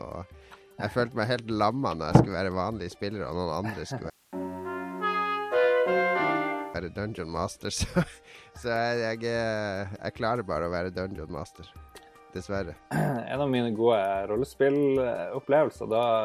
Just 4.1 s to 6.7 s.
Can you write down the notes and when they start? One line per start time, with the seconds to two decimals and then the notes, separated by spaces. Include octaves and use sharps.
4.33 F#2
4.65 F4
5.01 G#4
5.52 F4 B4 D#5
5.86 F#3 C5 F5
6.15 D#3 D4 E4 G4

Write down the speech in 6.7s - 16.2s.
være Dungeon Master. Så, så jeg, jeg, jeg klarer bare å være Dungeon Master. Dessverre. En av mine gode rollespillopplevelser, da